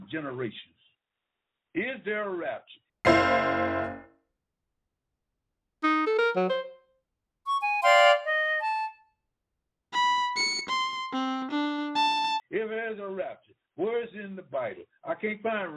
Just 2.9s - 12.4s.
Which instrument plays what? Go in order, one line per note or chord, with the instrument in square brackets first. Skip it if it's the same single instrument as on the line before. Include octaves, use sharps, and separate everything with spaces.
[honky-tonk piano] F#1 E4 C5 F5 C7
[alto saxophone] D#4
A4
A#4
F#3
C5
[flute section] C#6
G#5
D5 F5 G5 C6
D#5
A5
[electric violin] B5
C#7
C6
C4
D4
A5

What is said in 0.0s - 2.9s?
generations. Is there a rapture?